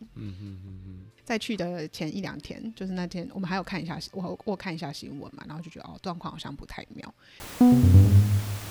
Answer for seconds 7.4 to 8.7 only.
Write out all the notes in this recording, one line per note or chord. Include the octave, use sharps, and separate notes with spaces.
B3
C3
F#2
G2
G#2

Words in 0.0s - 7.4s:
嗯嗯嗯嗯。在去的前一两天，就是那天我们还有看一下我我看一下新闻嘛，然后就觉得哦状况好像不太妙，